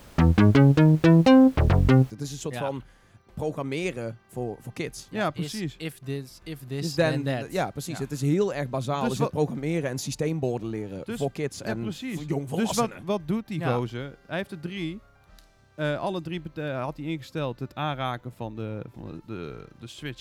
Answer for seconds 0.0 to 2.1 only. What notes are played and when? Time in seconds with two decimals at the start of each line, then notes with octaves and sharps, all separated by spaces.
0.18 E2
0.38 G#2
0.55 C#3
0.77 D#3
1.04 E3
1.26 C4
1.57 D#1
1.70 F#1
1.89 C3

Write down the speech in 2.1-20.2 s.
Het is een soort Ja. van programmeren voor, voor kids. Ja, Is precies. if this, if this, Dus then dan- that. ja, precies. Ja. Het is heel erg bazaal. Dus Dus, wat- het programmeren en systeemborden leren Dus- voor kids Ja, en precies. voor jong Dus wat, wat doet die Ja. gozer? Hij heeft er drie. Eh, alle drie eh, had hij ingesteld het aanraken van, de, van de, de switch